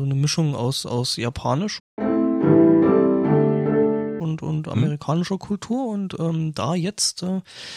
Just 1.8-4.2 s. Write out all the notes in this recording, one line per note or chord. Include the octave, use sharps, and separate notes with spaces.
A3 C4 E4
A2 E3 G3 D4
G3 C4 E4 A4 D5
D3 A3 D4 G4
A3 D4 A4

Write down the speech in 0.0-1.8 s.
eine Mischung aus aus japanisch